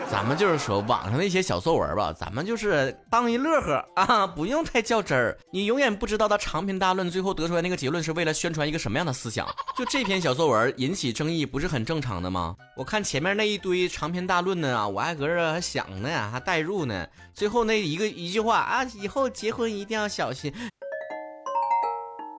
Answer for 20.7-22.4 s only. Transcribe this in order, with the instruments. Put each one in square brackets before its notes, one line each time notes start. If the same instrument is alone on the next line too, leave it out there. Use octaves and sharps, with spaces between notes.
[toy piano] C#5
D#5
F5
D#4 D#5 F#5
C#5 C6
A#5
G#5
F#5 A#5
A#4 F5 G#5
D#4